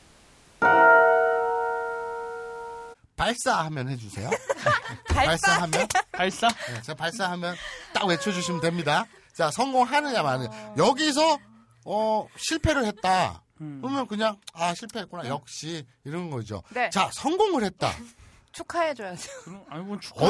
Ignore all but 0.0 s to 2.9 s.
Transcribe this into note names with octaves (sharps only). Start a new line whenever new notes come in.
A#4 E5 F#5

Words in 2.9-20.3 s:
발사하면 해주세요. 발사하면 발사? 네, 제가 발사하면 딱 외쳐주시면 됩니다. 자, 성공하느냐, 마느냐. 여기서, 어, 실패를 했다. 그러면 그냥, 아, 실패했구나. 역시, 이런 거죠. 네. 자, 성공을 했다. 축하해 줘야죠. 그럼, 아니, 뭐 축하야.